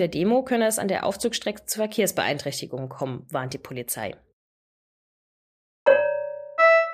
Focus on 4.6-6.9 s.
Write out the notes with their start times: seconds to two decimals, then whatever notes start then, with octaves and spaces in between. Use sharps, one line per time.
5.86 C#5 D5 A#5
6.58 E5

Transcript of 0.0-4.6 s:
der Demo könne es an der Aufzugstrecke zu Verkehrsbeeinträchtigungen kommen, warnt die Polizei.